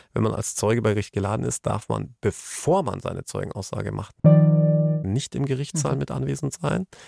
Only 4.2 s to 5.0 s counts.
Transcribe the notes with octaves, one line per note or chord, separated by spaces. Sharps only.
D#3 F3 D5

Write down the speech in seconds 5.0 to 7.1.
nicht im Gerichtssaal mhm. mit anwesend sein.